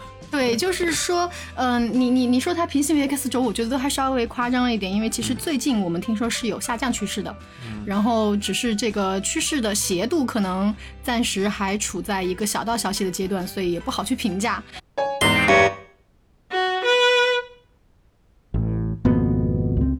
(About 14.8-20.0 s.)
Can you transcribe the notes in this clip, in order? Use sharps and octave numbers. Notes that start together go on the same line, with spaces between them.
C#5 G#5
E2 G#2 C6
C4
G2 C#5
F#4
B4
A1 A2
G#1 F2 B2 A#3 B3
C#2 C4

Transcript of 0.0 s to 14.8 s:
对，就是说，嗯，你你你说它平行于 X 轴，我觉得都还稍微夸张了一点，因为其实最近我们听说是有下降趋势的，然后只是这个趋势的斜度可能暂时还处在一个小道消息的阶段，所以也不好去评价。